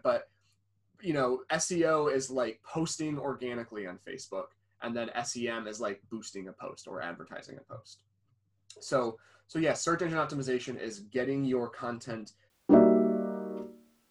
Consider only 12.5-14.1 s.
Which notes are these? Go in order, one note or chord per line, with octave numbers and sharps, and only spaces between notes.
G3 A#3 D#4 F#4 D5 E5